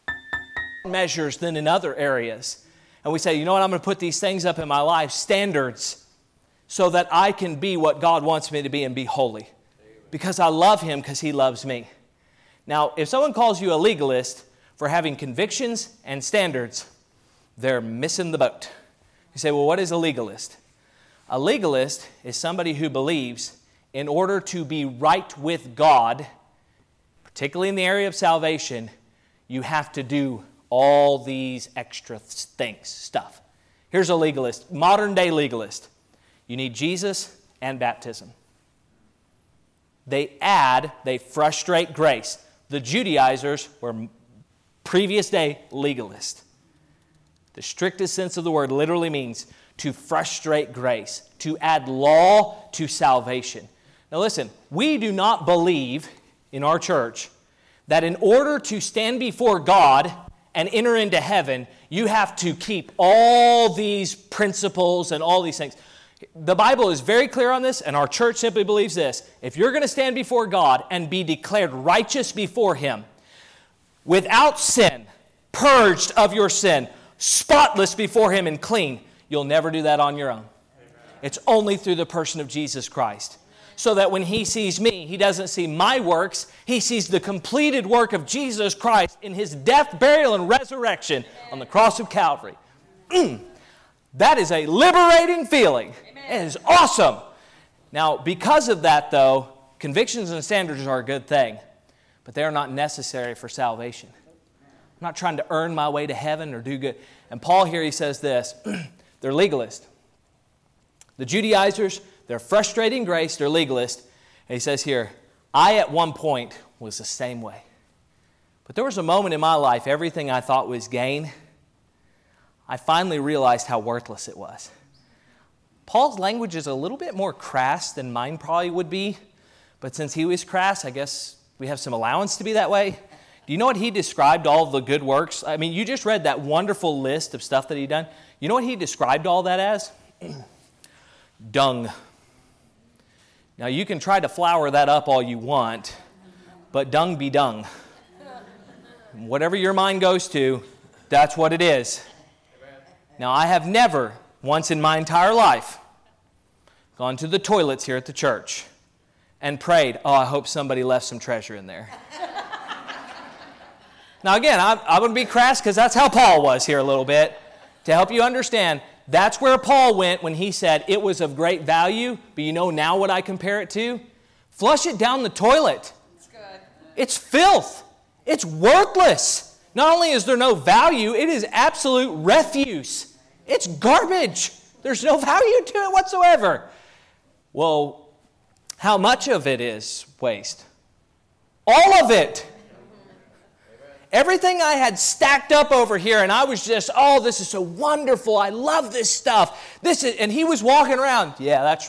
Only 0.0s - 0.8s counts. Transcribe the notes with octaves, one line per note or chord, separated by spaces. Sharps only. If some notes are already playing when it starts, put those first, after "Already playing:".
A6
A6
A#6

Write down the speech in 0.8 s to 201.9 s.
measures than in other areas. And we say, you know what, I'm going to put these things up in my life, standards, so that I can be what God wants me to be and be holy because I love him because he loves me. Now, if someone calls you a legalist for having convictions and standards, they're missing the boat. You say, well, what is a legalist? A legalist is somebody who believes in order to be right with God, particularly in the area of salvation, you have to do all these extra things, stuff. Here's a legalist, modern day legalist. You need Jesus and baptism. They add, they frustrate grace. The Judaizers were previous day legalists. The strictest sense of the word literally means to frustrate grace, to add law to salvation. Now, listen, we do not believe in our church that in order to stand before God and enter into heaven, you have to keep all these principles and all these things. The Bible is very clear on this, and our church simply believes this. If you're going to stand before God and be declared righteous before Him, without sin, purged of your sin, spotless before Him and clean, you'll never do that on your own. It's only through the person of Jesus Christ. So that when He sees me, He doesn't see my works, He sees the completed work of Jesus Christ in His death, burial, and resurrection on the cross of Calvary. Mm. that is a liberating feeling. It is awesome. Now, because of that, though, convictions and standards are a good thing, but they are not necessary for salvation. I'm not trying to earn my way to heaven or do good. And Paul here, he says this they're legalist. The Judaizers, they're frustrating grace, they're legalist. And he says here, I at one point was the same way. But there was a moment in my life, everything I thought was gain, I finally realized how worthless it was. Paul's language is a little bit more crass than mine probably would be, but since he was crass, I guess we have some allowance to be that way. Do you know what he described all the good works? I mean, you just read that wonderful list of stuff that he done. You know what he described all that as? Dung. Now, you can try to flower that up all you want, but dung be dung. Whatever your mind goes to, that's what it is. Now, I have never, once in my entire life, gone to the toilets here at the church and prayed, Oh, I hope somebody left some treasure in there. now, again, I'm, I'm going to be crass because that's how Paul was here a little bit. To help you understand, that's where Paul went when he said it was of great value, but you know now what I compare it to? Flush it down the toilet. It's good. It's filth. It's worthless. Not only is there no value, it is absolute refuse. It's garbage. There's no value to it whatsoever. Well, how much of it is waste? All of it. Everything I had stacked up over here, and I was just, oh, this is so wonderful. I love this stuff. This is, and he was walking around. Yeah, that's